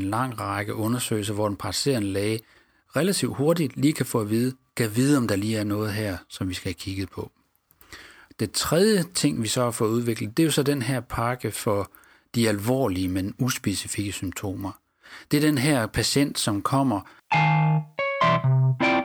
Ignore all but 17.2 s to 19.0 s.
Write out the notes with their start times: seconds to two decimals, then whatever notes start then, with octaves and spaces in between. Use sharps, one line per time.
17.32 D#3 F5 G#5 A5
17.99 C#5
18.21 B1 E3 D5 E5 C6
18.44 C3
18.80 C4 E4 F4 D5 D#5 G5